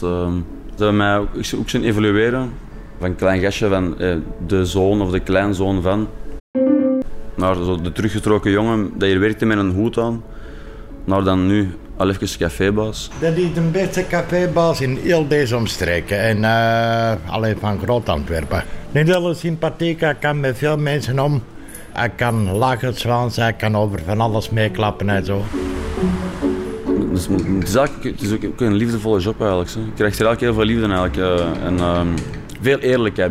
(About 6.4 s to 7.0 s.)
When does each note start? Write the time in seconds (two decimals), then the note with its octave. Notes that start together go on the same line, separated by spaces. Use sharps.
6.55 C4
6.66 D4
6.79 C4